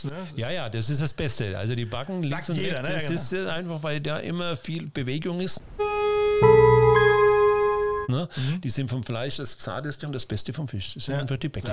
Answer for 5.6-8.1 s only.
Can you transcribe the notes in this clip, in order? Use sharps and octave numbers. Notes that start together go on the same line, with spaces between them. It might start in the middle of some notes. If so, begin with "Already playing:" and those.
G#4
B1 A4 B5
C6 G#6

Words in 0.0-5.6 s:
Ne? Ja, ja, das ist das Beste. Also die Backen Sagt links jeder, und rechts, ne? das ja, genau. ist einfach, weil da immer viel Bewegung ist.